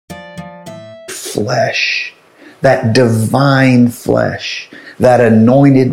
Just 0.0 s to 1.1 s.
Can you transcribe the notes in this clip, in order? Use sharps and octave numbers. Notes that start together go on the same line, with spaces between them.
F3 D5
F3
A2 E5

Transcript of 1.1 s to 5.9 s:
flesh, that divine flesh, that anointed